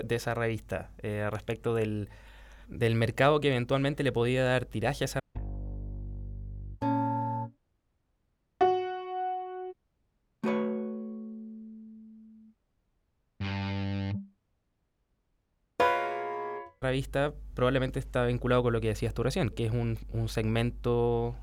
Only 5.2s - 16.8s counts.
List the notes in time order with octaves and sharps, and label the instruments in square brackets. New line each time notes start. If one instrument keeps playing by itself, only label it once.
[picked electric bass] G1
[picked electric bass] A#2 [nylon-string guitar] C#4 [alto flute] A5
[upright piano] F#4
[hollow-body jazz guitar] A3 F#4 B4 C#5
[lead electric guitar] G2
[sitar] B2 A#3 G#4 [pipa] F4 [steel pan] B4 [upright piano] C#5 B5